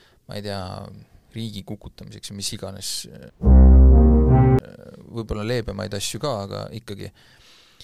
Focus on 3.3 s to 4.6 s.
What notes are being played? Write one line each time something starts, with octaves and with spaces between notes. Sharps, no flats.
C2
D#2
C3